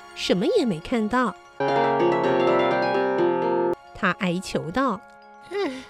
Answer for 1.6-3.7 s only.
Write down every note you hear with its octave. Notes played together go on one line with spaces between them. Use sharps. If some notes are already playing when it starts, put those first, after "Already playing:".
Already playing: C#3 G5
F5
A#3
E5
F3 C#5
E5
C3 C#5
F5
G3 E5
F5
G3 G5
G#5
C3
F3
A#3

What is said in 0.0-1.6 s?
什么也没看到。